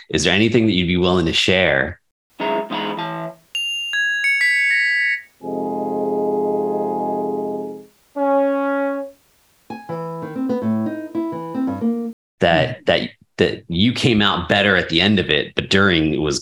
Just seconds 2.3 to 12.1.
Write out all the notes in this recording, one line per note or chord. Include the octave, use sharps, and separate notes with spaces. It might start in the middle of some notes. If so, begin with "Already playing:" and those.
F#2 D#3 G#3 E4 A#5
E2 G#3 D#4 F5 A#5 B5
E3 A5
F7
G#6
C#7
B6
A#6
F2 C3 G#3 D#4 G#4
C#4
G#5
E3
D#3
C4
B3
A2
D#4
E4
E3
C4
G2
A#3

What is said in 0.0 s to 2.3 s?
Is there anything that you'd be willing to share